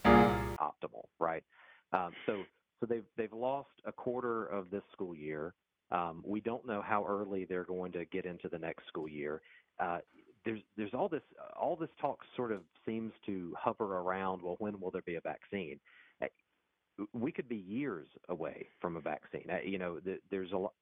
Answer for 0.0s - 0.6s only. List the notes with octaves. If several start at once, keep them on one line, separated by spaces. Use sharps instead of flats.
C2 A#2 A#3 G#4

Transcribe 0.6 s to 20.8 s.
optimal, right? Um, so so they've they've lost a quarter of this school year. Um, we don't know how early they're going to get into the next school year. Uh, there's there's all this all this talk sort of seems to hover around. Well, when will there be a vaccine? Uh, we could be years away from a vaccine. Uh, you know, there's a